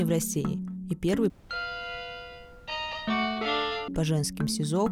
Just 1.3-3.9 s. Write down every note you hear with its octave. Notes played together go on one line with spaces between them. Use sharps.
B4 F5 F6
D#5 A#5
A3 F#4 D6
D4 A4 F5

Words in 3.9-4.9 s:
по женским СИЗО,